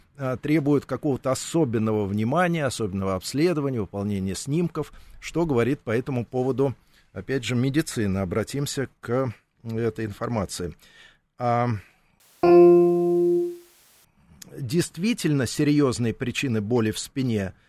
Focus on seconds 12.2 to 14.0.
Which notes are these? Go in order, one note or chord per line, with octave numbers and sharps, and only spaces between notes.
F3 F4